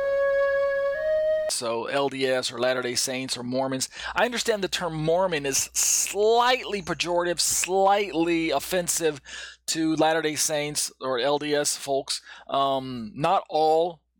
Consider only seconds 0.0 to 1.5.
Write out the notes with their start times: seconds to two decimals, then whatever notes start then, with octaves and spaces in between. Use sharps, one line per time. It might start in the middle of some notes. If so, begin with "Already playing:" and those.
Already playing: C#5
0.95 D#5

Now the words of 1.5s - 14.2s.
So LDS or Latter day Saints or Mormons. I understand the term Mormon is slightly pejorative, slightly offensive to Latter day Saints or LDS folks. Um, not all